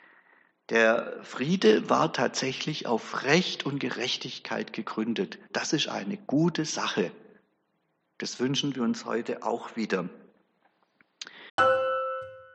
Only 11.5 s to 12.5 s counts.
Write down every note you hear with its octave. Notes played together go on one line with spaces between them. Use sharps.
C5 E6 F#6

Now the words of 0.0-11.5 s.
Der Friede war tatsächlich auf Recht und Gerechtigkeit gegründet. Das ist eine gute Sache. Das wünschen wir uns heute auch wieder.